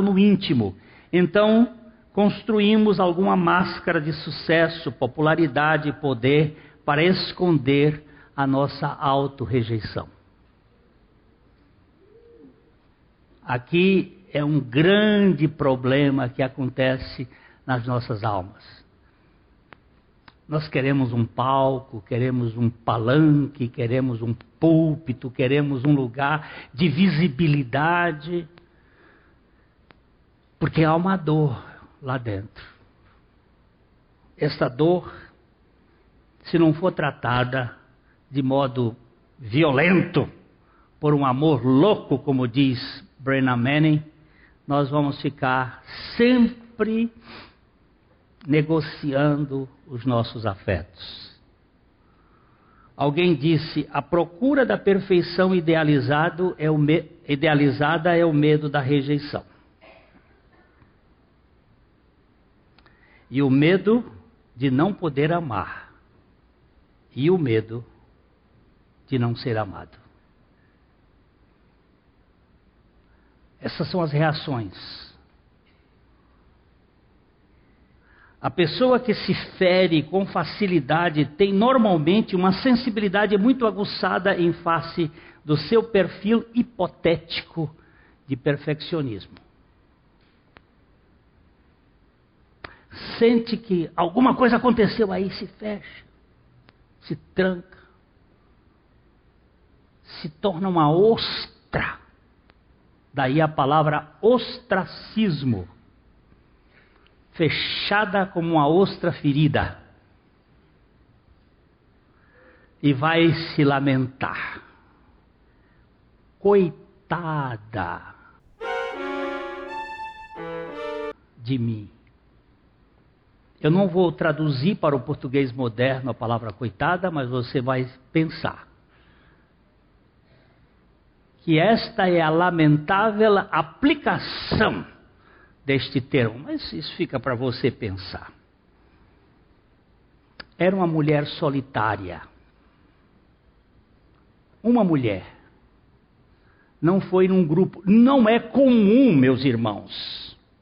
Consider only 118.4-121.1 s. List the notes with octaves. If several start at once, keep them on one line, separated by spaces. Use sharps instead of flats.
G#4 A#4 C5 F#5 G5
C#4 F4 F#4 C#5 D5
A5
E3 A4
D4 A4 A#4 D5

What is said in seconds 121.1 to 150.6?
de mim. Eu não vou traduzir para o português moderno a palavra coitada, mas você vai pensar que esta é a lamentável aplicação deste termo, mas isso fica para você pensar. Era uma mulher solitária. Uma mulher. Não foi num grupo. Não é comum, meus irmãos.